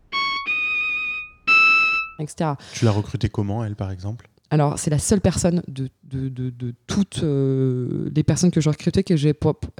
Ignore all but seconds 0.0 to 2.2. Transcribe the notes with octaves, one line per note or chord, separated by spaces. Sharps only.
C#6
D#6
E6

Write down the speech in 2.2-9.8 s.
etc. Tu l'as recruté comment, elle, par exemple? Alors, c'est la seule personne de, de, de, toutes les personnes que j'ai recrutées que j'ai pour,